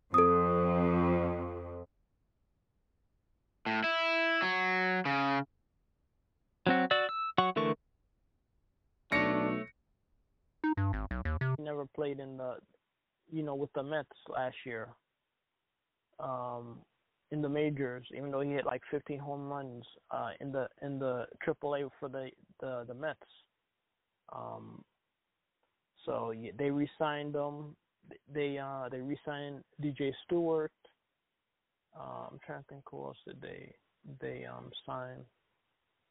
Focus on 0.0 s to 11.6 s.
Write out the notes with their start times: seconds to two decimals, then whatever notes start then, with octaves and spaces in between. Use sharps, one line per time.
0.14 F2 A4 D#6
3.66 A2
3.84 E4
4.42 F#3
5.05 C#3
6.67 F#3 C4 F#4
6.91 F#4 D5 E6
7.09 E6
7.38 F#3 F#5 C#6
7.56 D3 E3 A3 A#4 C#6
9.12 B1 A3 D4 C#5 A#6 C#7
10.64 D#4
10.77 G2
10.93 G#1
11.11 B1
11.25 D#2
11.41 C3